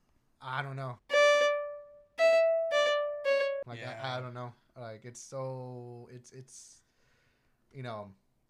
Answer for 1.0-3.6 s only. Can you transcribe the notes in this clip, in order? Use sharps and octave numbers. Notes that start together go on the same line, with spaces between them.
D5
E5
D5
C#5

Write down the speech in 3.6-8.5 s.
Like, I, I don't know. Like, it's so it's it's, you know,